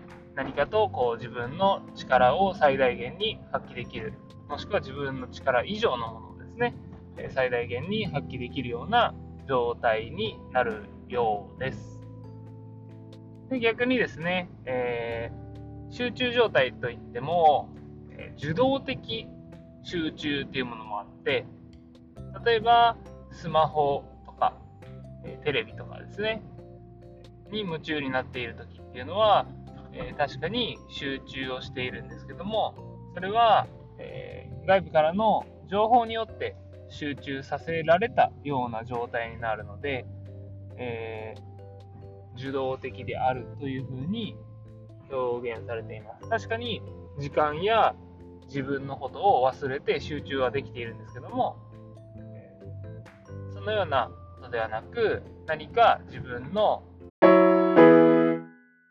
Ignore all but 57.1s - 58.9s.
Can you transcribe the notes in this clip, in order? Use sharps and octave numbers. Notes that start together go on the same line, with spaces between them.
F#3 E4 C#5
E3 B3 E4 G#4 B4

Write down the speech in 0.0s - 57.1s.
何かとこう自分の力を最大限に発揮できる、もしくは自分の力以上のものをですね、最大限に発揮できるような状態になるようです。で逆にですね、えー、集中状態といっても、え受動的集中っていうものもあって、例えば、スマホとか、えテレビとかですね、に夢中になっている時っていうのは、えー、確かに集中をしているんですけども、それは、えー、外部からの情報によって集中させられたような状態になるので、えー、受動的であるというふうに表現されています。確かに時間や自分のことを忘れて集中はできているんですけども、そのようなことではなく、何か自分の、